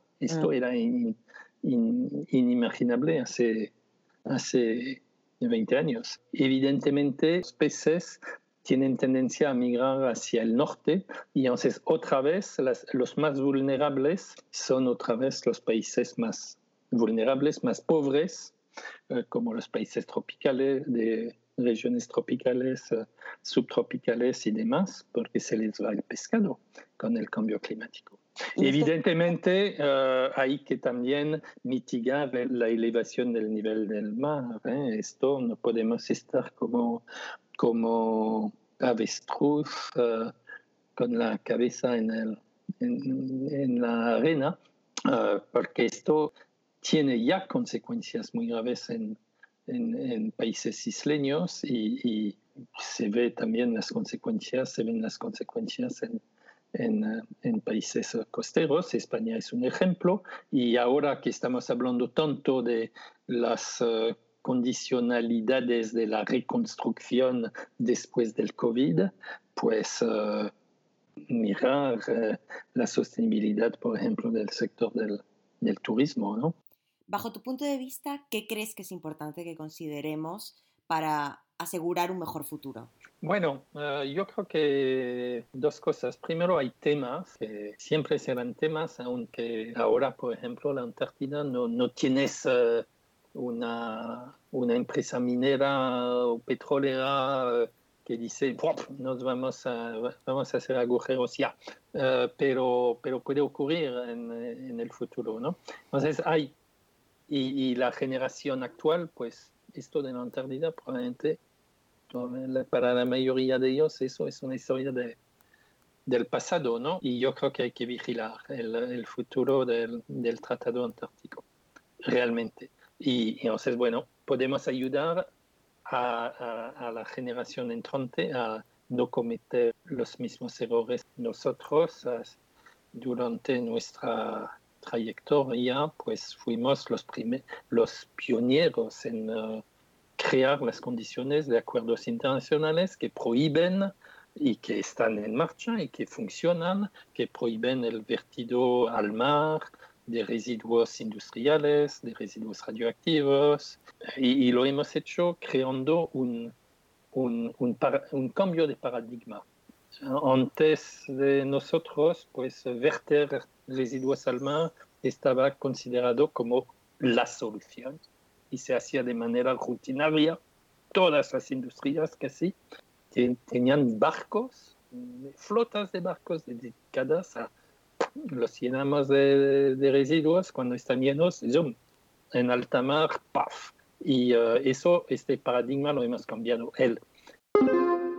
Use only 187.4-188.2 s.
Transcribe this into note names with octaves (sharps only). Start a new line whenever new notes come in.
G#4
C4
C5
F4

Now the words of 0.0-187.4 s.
Esto mm. era inimaginable hace, hace 20 años. Evidentemente, los peces tienen tendencia a migrar hacia el norte y entonces otra vez los más vulnerables son otra vez los países más vulnerables, más pobres, eh, como los países tropicales, de regiones tropicales, eh, subtropicales y demás, porque se les va el pescado con el cambio climático. Evidentemente, uh, hay que también mitigar la elevación del nivel del mar. ¿eh? Esto no podemos estar como, como avestruz uh, con la cabeza en, el, en, en la arena, uh, porque esto tiene ya consecuencias muy graves en, en, países isleños y, se ve también las consecuencias, se ven las consecuencias en, en, en, países costeros. España es un ejemplo. Y ahora que estamos hablando tanto de las uh, condicionalidades de la reconstrucción después del COVID, pues uh, mirar la sostenibilidad, por ejemplo, del sector del, del turismo. ¿no? Bajo tu punto de vista, ¿qué crees que es importante que consideremos para asegurar un mejor futuro? Bueno, uh, yo creo que dos cosas. Primero, hay temas que siempre serán temas, aunque ahora, por ejemplo, la Antártida no, no tienes una, una, empresa minera o petrolera que dice, nos vamos a, vamos a hacer agujeros ya, pero, pero puede ocurrir en, en, el futuro, ¿no? Entonces, hay, y, y la generación actual, pues esto de la Antártida probablemente para la mayoría de ellos eso es una historia de, del pasado, ¿no? Y yo creo que hay que vigilar el, futuro del, Tratado Antártico, realmente. Y, entonces, bueno, podemos ayudar a, a, la generación entrante a no cometer los mismos errores nosotros durante nuestra trayectoria, pues fuimos los, los pioneros en... Uh, crear las condiciones de acuerdos internacionales que prohíben y que están en marcha y que funcionan, que prohíben el vertido al mar de residuos industriales, de residuos radioactivos, y, lo hemos hecho creando un, un, cambio de paradigma. Antes de nosotros, pues verter residuos al mar estaba considerado como la solución y se hacía de manera rutinaria. Todas las industrias casi tenían barcos, flotas de barcos dedicadas a los llenamos de, residuos cuando están llenos, zoom, en alta mar, paf. Y uh, eso, este paradigma lo hemos cambiado el,